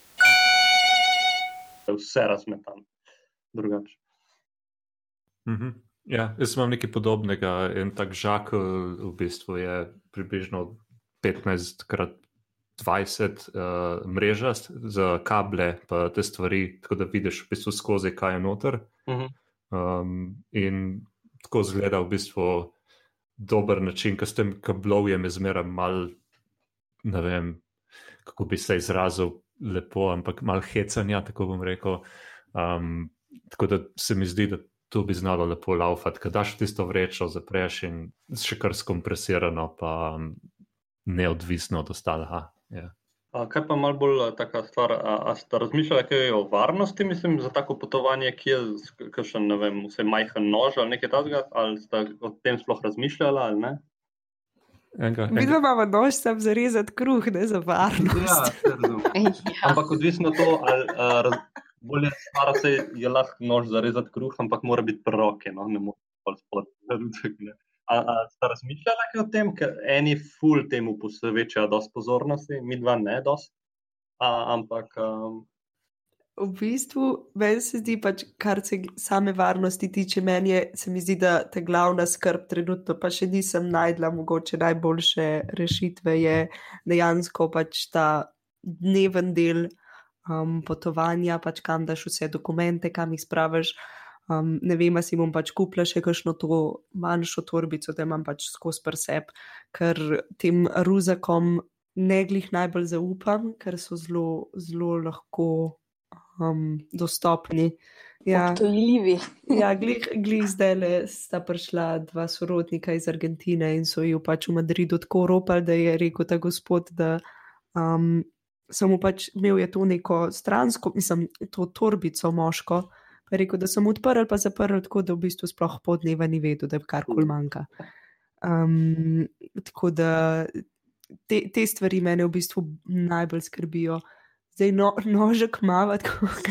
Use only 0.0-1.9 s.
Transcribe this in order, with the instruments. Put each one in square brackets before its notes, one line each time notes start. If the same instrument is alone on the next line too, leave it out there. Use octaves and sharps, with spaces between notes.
[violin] F#5 [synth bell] F#6 D7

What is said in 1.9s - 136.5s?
je vse razmetan. Drugače. -hmm. Ja, jaz imam nekaj podobnega. En tak žak v bistvu je približno 15 krat 20 uh, mreža za kable, pa te stvari, tako da vidiš v bistvu skozi, kaj je noter. Mm -hmm. um, in tako zgleda v bistvu dober način, ker s tem kablovjem je zmeraj mal, ne vem, kako bi se izrazil lepo, ampak mal hecanja, tako bom rekel. Um, tako da se mi zdi, da to bi znalo lepo laufati, ker daš tisto vrečo, zapreš in še kar skompresirano, pa um, neodvisno od ostalega. Yeah. A kaj pa malo bolj taka stvar, a, a ste razmišljali kaj o varnosti, mislim, za tako potovanje, ki je kakšen, ne vem, vse majhen nož ali nekaj takega, ali ste o tem sploh razmišljali ali ne? Mi dva imamo nož, sem za rezati kruh, ne za varnost. Ja, ja. Ampak odvisno to, ali raz, bolje stara se je lahko nož za rezati kruh, ampak mora biti proroke, no, ne more pa spod. Ste razmišljali o tem, ker eni ful temu posvečajo dosti pozornosti, mi dva ne dosti. Ampak. Um... V bistvu, meni se zdi, pač, kar se same varnosti tiče, meni je, se mi zdi, da ta glavna skrb trenutno, pa še nisem najdla mogoče najboljše rešitve, je dejansko pač ta dneven del um, potovanja, pač kam daš vse dokumente, kam jih spraviš. Um, ne vem, si bom pač kupila še kakšno to manjšo torbico, da imam pač skozi prsep, ker tem ruzakom ne glih najbolj zaupam, ker so zelo, zelo lahko um, dostopni. Ja, to je ljivi. ja, glih, glih zdaj le sta prišla dva sorodnika iz Argentine in so jo pač v Madridu tako ropali, da je rekel ta gospod, da. Um, Samo pač imel je to neko stransko, mislim, to torbico moško, rekel, da sem odprl, pa zaprl, tako da v bistvu sploh podneva ni vedel, da je karkoli manjka. Um, tako da te, te stvari mene v bistvu najbolj skrbijo. Zdaj, no, nožek mava, kot